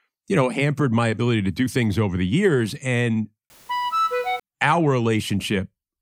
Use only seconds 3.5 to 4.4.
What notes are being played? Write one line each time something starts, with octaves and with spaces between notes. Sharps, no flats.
B5
E6
B4
F#5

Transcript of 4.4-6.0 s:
our relationship